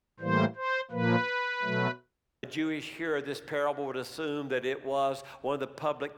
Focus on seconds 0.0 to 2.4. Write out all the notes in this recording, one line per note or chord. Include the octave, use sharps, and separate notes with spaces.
A2 E3 G3 A#3 C5
C5
A#2 F3 A#3 B4
B2 F#3 A3